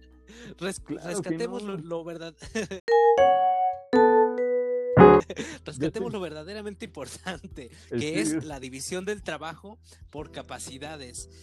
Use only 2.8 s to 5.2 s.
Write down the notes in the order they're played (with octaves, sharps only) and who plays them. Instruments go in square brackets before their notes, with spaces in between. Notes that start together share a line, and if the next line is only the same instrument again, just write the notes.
[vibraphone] A#4 G#5
[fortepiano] C#5 [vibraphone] F#5
[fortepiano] B3 [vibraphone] A4 A5
[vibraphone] B4
[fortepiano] D2 F#3 G#4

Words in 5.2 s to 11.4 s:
rescatemos te- lo verdaderamente importante, que es la división del trabajo por capacidades.